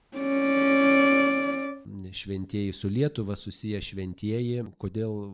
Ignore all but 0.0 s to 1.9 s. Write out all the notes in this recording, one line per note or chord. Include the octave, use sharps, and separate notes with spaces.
C#4 D5